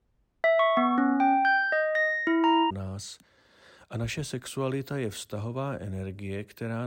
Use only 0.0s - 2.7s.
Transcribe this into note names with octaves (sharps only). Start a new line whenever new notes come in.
E5
C#6
B3
C#4
G5
G6
D#5
A#6
E4
A#5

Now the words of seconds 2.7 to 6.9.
nás a naše sexualita je vztahová energie, která